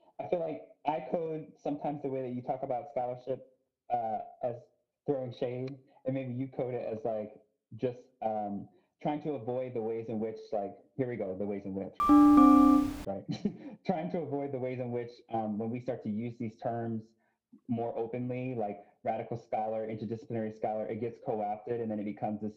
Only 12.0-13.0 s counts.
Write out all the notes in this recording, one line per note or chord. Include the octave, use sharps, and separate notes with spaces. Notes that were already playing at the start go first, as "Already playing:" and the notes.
Already playing: D6
D4
C4 D6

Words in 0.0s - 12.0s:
I feel like I code sometimes the way that you talk about scholarship uh, as throwing shade, and maybe you code it as like just um, trying to avoid the ways in which, like, here we go, the ways in which,